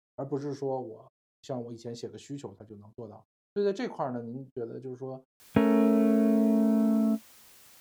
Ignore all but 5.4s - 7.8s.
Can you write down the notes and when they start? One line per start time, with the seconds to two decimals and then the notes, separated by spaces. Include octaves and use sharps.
5.56 A3 C#4 A#4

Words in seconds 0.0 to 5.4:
而不是说我像我以前写个需求他就能做到。所以在这块呢，您觉得就是说，